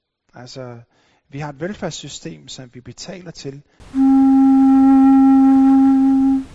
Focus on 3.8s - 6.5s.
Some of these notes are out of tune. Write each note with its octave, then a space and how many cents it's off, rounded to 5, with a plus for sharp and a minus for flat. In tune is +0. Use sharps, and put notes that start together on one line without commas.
C4 +45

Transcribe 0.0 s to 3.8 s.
Altså, vi har et velfærdssystem, som vi betaler til